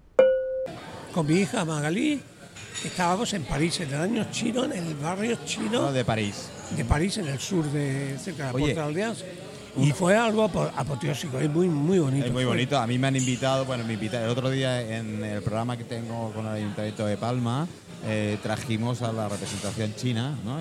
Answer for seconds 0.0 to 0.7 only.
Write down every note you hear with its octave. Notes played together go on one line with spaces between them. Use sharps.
C5